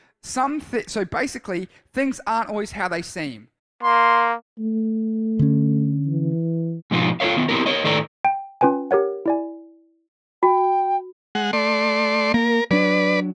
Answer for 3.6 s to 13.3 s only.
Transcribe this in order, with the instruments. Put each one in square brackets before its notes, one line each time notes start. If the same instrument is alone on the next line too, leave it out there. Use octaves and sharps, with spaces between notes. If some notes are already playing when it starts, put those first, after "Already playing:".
[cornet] A#3 [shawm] C6
[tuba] A3
[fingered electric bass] D3 C#4
[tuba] E3
[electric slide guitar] G#2 B2 F3 D#4 F4
F4 A4 B4 C#5 F5
D#3 F#3 B3
B3 C4 E4 G4 A#4
A#4 C#5 D#5
A2 D#3 A4 B4 D5 A#5
[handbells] G5
C#4 F4 B4 G5 G#5
G4 A#4 C#5 F#5
E4 D5 G#5
[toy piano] F#4 [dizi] G5
[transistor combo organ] G#3 F#5
A3 D5 C6
[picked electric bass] A#3 [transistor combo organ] A#4
[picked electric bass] F#3 D4 [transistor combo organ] B4 D5